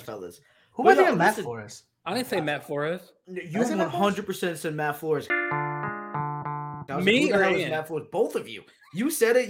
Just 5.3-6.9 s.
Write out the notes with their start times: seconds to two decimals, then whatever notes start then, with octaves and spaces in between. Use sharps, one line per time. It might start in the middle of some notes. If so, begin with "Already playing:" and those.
Already playing: D4 F4
5.51 D3
5.83 G#3
6.14 D3
6.45 D3